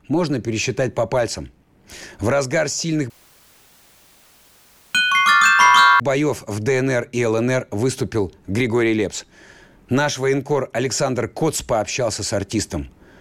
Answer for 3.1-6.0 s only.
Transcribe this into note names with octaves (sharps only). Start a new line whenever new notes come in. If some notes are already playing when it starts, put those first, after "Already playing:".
F#6 D#7 G7
C#6 C7
D6 F6 A6
D#6 G6 E7
B5 C#6 C7
C#6 D#6 F6 G6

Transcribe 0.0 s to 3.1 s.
можно пересчитать по пальцам. В разгар сильных